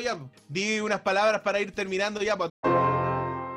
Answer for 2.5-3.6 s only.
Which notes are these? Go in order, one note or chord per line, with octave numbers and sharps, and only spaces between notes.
F2 C3 F3 C5